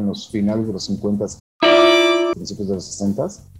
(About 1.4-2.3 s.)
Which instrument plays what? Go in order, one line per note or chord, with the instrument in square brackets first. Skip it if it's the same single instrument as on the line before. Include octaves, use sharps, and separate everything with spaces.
[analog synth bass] E4 [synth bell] F4 [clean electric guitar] D5 E5 [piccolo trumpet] D6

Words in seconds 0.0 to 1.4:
en los finales de los 50s,